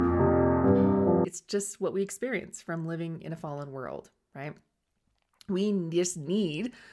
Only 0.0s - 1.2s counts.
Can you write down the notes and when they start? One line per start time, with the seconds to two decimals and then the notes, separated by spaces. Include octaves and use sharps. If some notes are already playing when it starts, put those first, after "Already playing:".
Already playing: F2 A#2 F3
0.19 C3
0.64 G2
1.07 F3